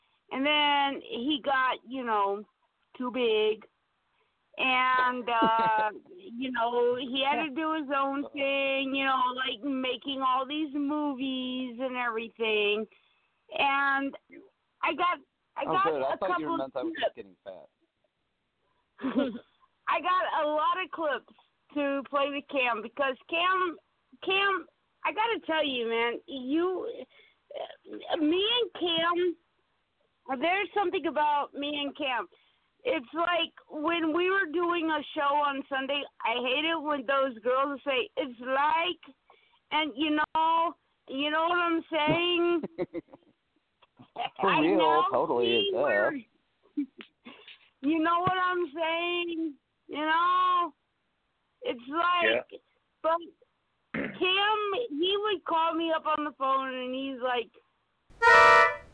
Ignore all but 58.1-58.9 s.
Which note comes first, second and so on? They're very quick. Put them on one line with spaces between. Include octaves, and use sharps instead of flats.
A#4 B4 E5 D5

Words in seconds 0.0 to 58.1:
and then he got, you know, too big, and uh, you know he had to do his own thing, you know, like making all these movies and everything. And I got, I oh, got. I a couple meant I of was just getting fat. I got a lot of clips to play with Cam because Cam, Cam, I got to tell you, man, you, uh, me and Cam, there's something about me and Cam. It's like when we were doing a show on Sunday. I hate it when those girls say it's like, and you know, you know what I'm saying. For I real, know totally were- does. You know what I'm saying? You know, it's like, but Cam, he would call me up on the phone and he's like,